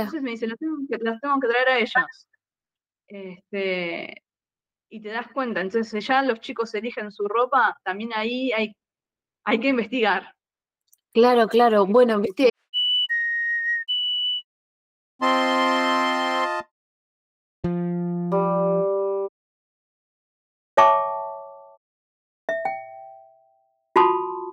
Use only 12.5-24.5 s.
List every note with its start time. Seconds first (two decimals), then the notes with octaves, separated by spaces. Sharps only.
12.74 F#7
13.10 A#6
13.89 F#7
15.22 C4 F4 D#5 A5 C6
17.64 F3
18.32 G3
20.77 C#5 E5 G5 A5 C#6 D6
22.49 E5
22.65 G5
23.96 F4 F#4 A5 B5 C6 D#6